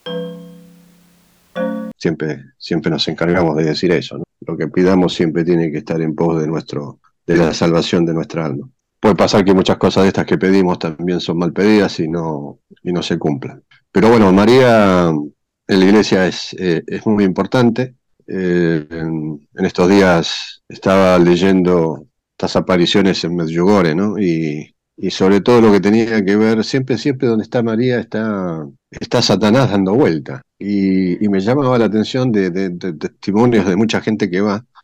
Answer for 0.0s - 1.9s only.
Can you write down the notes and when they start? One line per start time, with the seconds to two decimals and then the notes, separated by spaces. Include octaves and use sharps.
0.06 F3 G#3 C#4 B4
1.56 F#3 A3 C#4 C5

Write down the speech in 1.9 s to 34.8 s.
Siempre, siempre nos encargamos de decir eso. Lo que pidamos siempre tiene que estar en pos de nuestro, de la salvación de nuestra alma. Puede pasar que muchas cosas de estas que pedimos también son mal pedidas y no, y no se cumplan. Pero bueno, María en la iglesia es, eh, es muy importante. Eh, en, estos días estaba leyendo estas apariciones en Medjugorje, ¿no? Y, y, sobre todo lo que tenía que ver, siempre, siempre donde está María está, está Satanás dando vuelta. Y, me llamaba la atención de, testimonios de mucha gente que va